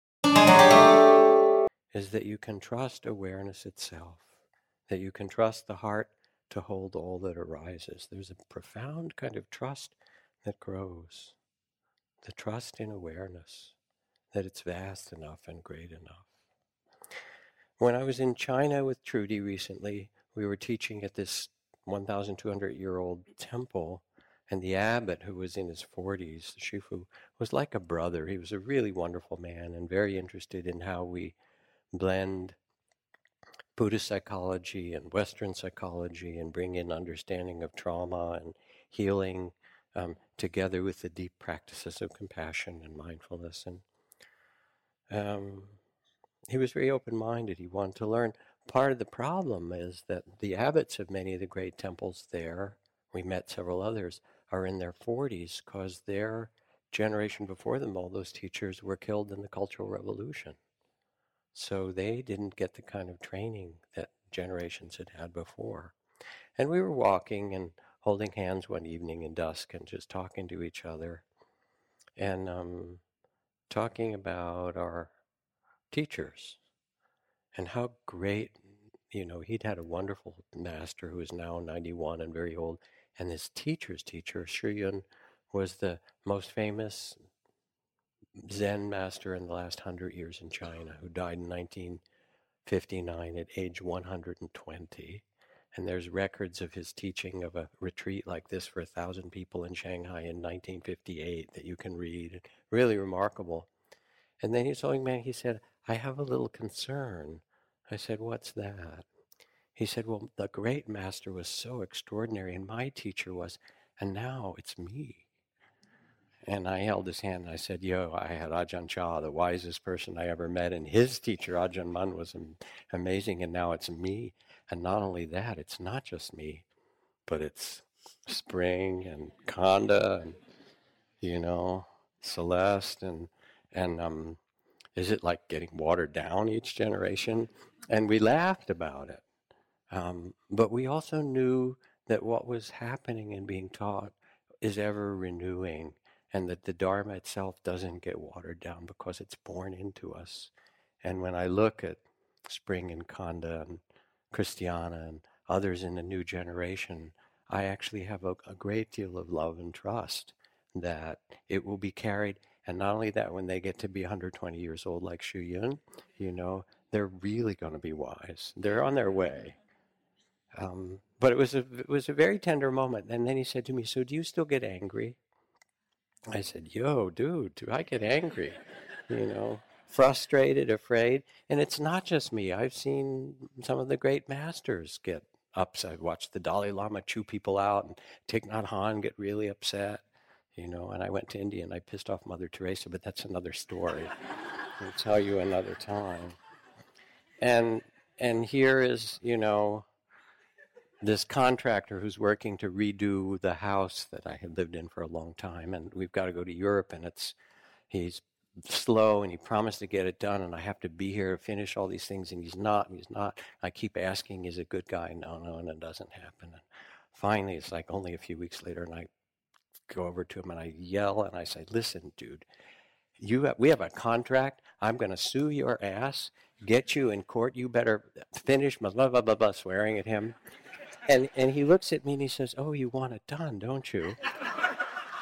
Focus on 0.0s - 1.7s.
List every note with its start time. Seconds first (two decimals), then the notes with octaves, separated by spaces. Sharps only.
0.24 D4
0.36 G#3
0.47 F#3
0.59 G4
0.70 A3